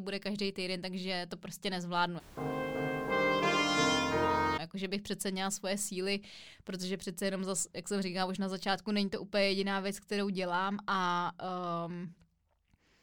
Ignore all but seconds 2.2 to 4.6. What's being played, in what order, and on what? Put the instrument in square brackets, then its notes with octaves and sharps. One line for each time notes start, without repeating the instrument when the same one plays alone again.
[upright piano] D2 C3 D#3 [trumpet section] C5
[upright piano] D2 C3 D#3
[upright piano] D#3 G3 D4 G4 [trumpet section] C5
[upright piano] D#3 G3 D4 G4 [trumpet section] F4
[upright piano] F1 F2 D#3
[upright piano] F1 F2 D#3 [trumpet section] D#4